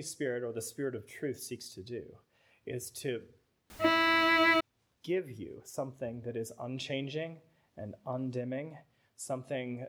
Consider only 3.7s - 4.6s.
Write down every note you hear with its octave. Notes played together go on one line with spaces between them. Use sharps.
E4